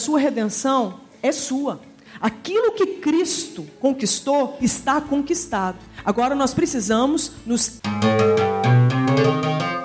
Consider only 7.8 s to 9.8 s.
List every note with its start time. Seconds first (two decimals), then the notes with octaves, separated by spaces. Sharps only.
7.84 G#2
8.02 A2
8.19 G#2
8.37 G2
8.64 B2
8.90 C3
9.07 C#3
9.17 D3
9.24 D#3
9.43 D#3
9.60 F3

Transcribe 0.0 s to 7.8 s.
sua redenção é sua. Aquilo que Cristo conquistou está conquistado. Agora nós precisamos nos